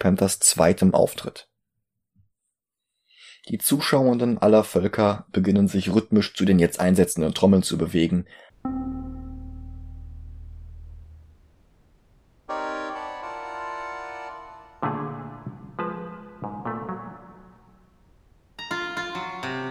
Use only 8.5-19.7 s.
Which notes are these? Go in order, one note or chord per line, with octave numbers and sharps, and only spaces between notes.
D#1 C4
C4 D#4 G4 A#4 C#5 D5
C#5 D5 F#5 A5 B5
E4 F4 A#4 D5 F#5 A5
A#2 D3 A3 E4 G#4
F3 G#3 B4 A5
G#2
A#2 A3
F#3
A#5
F4
F4
F#3
C3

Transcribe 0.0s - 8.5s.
Panthers zweitem Auftritt. Die Zuschauenden aller Völker beginnen sich rhythmisch zu den jetzt einsetzenden Trommeln zu bewegen.